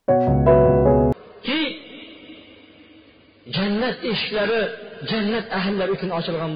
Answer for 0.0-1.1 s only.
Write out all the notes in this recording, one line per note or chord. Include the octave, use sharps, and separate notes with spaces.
B2 C#5 F#5
C#2
F#3 B4 E5
C#2
B2 G#4 C#5